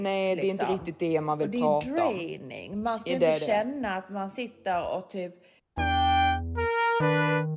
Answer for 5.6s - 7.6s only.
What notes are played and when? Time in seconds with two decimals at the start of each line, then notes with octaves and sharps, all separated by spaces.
5.78 E2 D4 G5
6.57 A#4
7.00 D#3 D4 B4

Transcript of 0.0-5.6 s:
nej, det är inte liksom. riktigt det man vill och det prata är om. draining. Man ska Ja, inte det det. känna att man sitter och typ